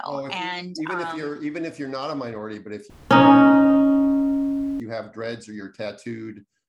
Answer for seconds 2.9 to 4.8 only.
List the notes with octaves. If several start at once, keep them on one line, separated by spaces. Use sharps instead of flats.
C#4 D#4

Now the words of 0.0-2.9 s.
Oh, and you, even um, if you're even if you're not a minority, but if